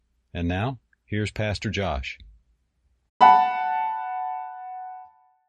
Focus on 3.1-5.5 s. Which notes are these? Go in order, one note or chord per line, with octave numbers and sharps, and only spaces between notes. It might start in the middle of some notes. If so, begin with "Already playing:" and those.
F#5 A5 B5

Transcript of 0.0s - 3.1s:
And now, here's Pastor Josh.